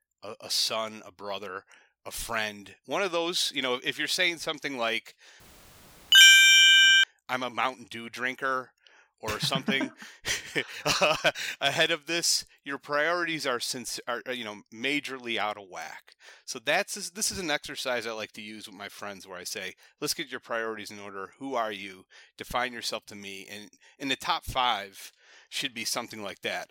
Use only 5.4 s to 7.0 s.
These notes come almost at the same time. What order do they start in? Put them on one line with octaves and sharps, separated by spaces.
F#7 G6 G7 D7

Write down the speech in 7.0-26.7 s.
I'm a Mountain Dew drinker or something ahead of this, your priorities are, since, are, you know, majorly out of whack. So that's this is an exercise I like to use with my friends where I say, let's get your priorities in order. Who are you? Define yourself to me. And in the top five should be something like that.